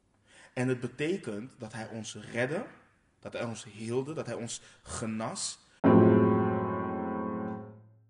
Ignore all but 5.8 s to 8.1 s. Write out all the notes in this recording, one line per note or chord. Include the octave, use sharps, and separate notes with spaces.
F#2 A2 F3 F#3 G#3 C4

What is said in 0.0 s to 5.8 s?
En het betekent dat Hij ons redde, dat Hij ons hielde, dat Hij ons genas